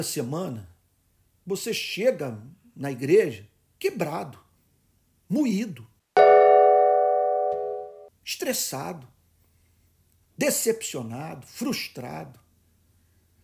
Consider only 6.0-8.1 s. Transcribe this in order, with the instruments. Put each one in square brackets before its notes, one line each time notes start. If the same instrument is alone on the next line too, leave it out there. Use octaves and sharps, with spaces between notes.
[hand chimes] G#4 B4 E5 [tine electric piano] D5 F#5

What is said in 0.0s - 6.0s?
a semana, você chega na igreja quebrado, moído,